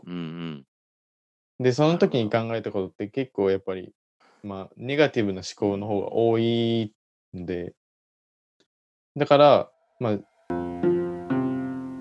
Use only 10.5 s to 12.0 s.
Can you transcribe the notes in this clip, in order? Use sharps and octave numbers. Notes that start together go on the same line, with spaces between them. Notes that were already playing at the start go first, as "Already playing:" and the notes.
Already playing: F2
F3
C3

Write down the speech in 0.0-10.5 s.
うんうんで、その時にな考えたことって結構やっぱり、まあネガティブな思考の方が多いんで、だから、まあ